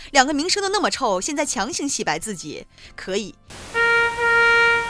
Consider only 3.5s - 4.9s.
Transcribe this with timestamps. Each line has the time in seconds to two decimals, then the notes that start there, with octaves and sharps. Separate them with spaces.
3.75 A#4
4.20 A#4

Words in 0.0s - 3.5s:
两个名声都那么臭，现在强行洗白自己，可以。